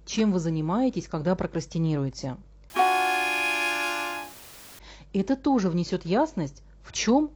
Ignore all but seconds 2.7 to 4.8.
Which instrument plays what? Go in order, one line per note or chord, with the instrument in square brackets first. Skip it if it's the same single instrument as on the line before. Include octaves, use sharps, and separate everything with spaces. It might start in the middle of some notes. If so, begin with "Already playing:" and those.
[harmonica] D4 F4 G#5 [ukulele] F#4 F#5